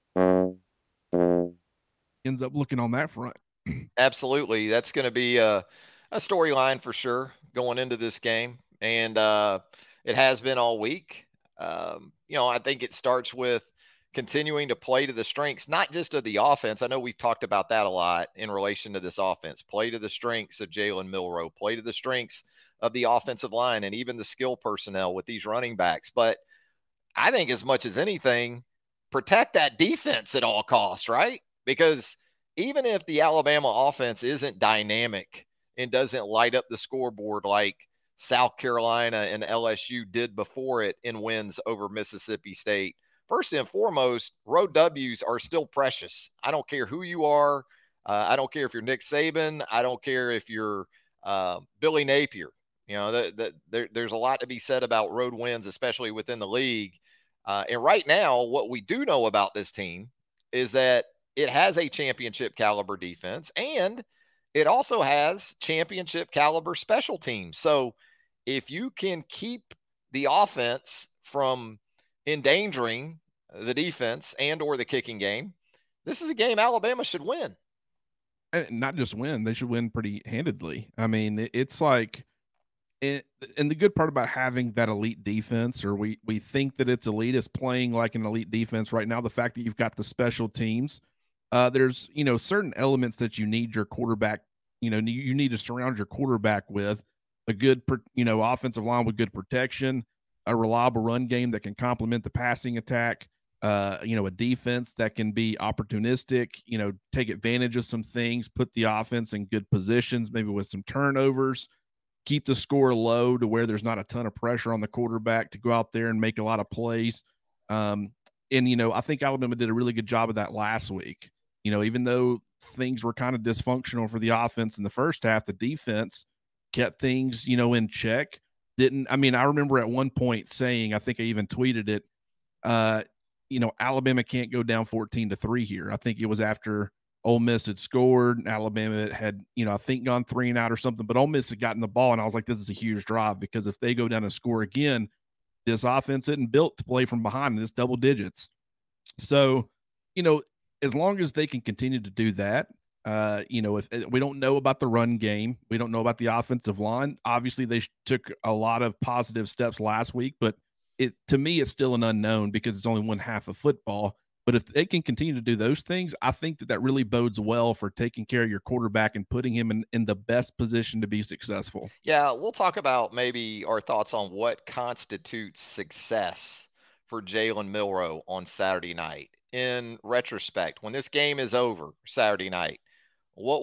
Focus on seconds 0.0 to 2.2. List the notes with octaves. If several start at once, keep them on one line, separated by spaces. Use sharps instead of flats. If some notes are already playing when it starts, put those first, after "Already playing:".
F#2
F2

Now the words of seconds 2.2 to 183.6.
ends up looking on that front. Absolutely. That's going to be a, a storyline for sure going into this game. And uh, it has been all week. Um, you know, I think it starts with continuing to play to the strengths, not just of the offense. I know we've talked about that a lot in relation to this offense. Play to the strengths of Jalen Milroe, play to the strengths of the offensive line and even the skill personnel with these running backs. But I think as much as anything, protect that defense at all costs, right? Because even if the Alabama offense isn't dynamic and doesn't light up the scoreboard like South Carolina and LSU did before it in wins over Mississippi State, first and foremost, road W's are still precious. I don't care who you are. Uh, I don't care if you're Nick Saban. I don't care if you're uh, Billy Napier. You know, the, the, there, there's a lot to be said about road wins, especially within the league. Uh, and right now, what we do know about this team is that it has a championship caliber defense and it also has championship caliber special teams. So if you can keep the offense from endangering the defense and or the kicking game, this is a game Alabama should win. And not just win, they should win pretty handedly. I mean, it's like and, and the good part about having that elite defense, or we we think that it's elite, is playing like an elite defense right now. The fact that you've got the special teams, uh, there's you know certain elements that you need your quarterback, you know, you need to surround your quarterback with a good, you know, offensive line with good protection, a reliable run game that can complement the passing attack. Uh, you know, a defense that can be opportunistic, you know, take advantage of some things, put the offense in good positions, maybe with some turnovers keep the score low to where there's not a ton of pressure on the quarterback to go out there and make a lot of plays. Um, and, you know, I think Alabama did a really good job of that last week. You know, even though things were kind of dysfunctional for the offense in the first half, the defense kept things, you know, in check. Didn't, I mean, I remember at one point saying, I think I even tweeted it, uh, you know, Alabama can't go down 14 to 3 here. I think it was after Ole Miss had scored. Alabama had, you know, I think gone three and out or something, but Ole Miss had gotten the ball. And I was like, this is a huge drive because if they go down and score again, this offense isn't built to play from behind and it's double digits. So, you know, as long as they can continue to do that, uh, you know, if, if we don't know about the run game, we don't know about the offensive line. Obviously, they took a lot of positive steps last week, but it to me, it's still an unknown because it's only one half of football. But if they can continue to do those things, I think that that really bodes well for taking care of your quarterback and putting him in, in the best position to be successful. Yeah, we'll talk about maybe our thoughts on what constitutes success for Jalen Milroe on Saturday night. In retrospect, when this game is over Saturday night, what